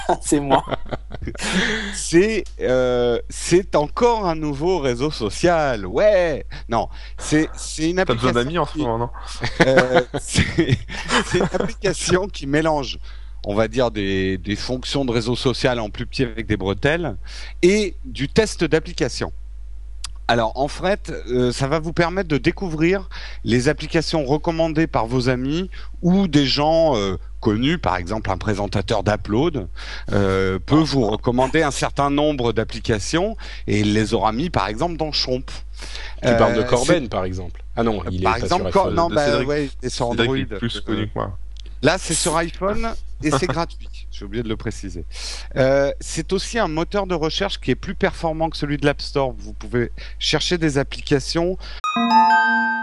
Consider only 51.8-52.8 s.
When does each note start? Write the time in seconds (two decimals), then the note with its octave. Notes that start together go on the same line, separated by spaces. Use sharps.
51.84 D#6
51.96 A#3
52.11 A5
52.30 G6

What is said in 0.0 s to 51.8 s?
C'est moi. c'est euh, c'est encore un nouveau réseau social. Ouais. Non, c'est c'est une application. T'as besoin d'amis en ce moment, non euh, C'est une application qui mélange on va dire des, des fonctions de réseau social en plus petit avec des bretelles et du test d'application. Alors en fait, euh, ça va vous permettre de découvrir les applications recommandées par vos amis ou des gens euh, connus, par exemple un présentateur d'Upload euh, peut vous recommander un certain nombre d'applications et il les aura mis par exemple dans Chomp. Tu parles de Corben par exemple. Ah non, il par est exemple, sur iPhone. non, bah, ouais, sur Android. plus connu que moi. Là, c'est sur iPhone et c'est gratuit. J'ai oublié de le préciser. Euh, c'est aussi un moteur de recherche qui est plus performant que celui de l'App Store. Vous pouvez chercher des applications